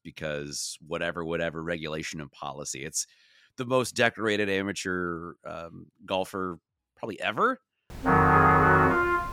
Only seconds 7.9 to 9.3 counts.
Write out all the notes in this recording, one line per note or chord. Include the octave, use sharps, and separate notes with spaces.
F2 D#3 F#3
G#4
F#4
F4